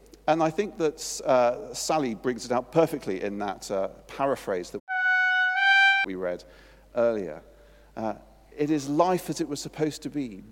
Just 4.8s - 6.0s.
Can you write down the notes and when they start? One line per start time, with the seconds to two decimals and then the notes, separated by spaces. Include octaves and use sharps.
4.91 F#5
5.56 G5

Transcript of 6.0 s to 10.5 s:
we read earlier. Uh, it is life as it was supposed to be.